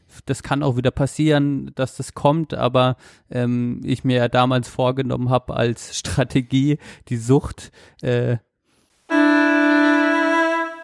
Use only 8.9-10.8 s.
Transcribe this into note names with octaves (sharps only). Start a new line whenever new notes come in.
D4 E4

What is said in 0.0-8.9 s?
das kann auch wieder passieren, dass das kommt, aber ähm, ich mir ja damals vorgenommen habe als Strategie die Sucht äh,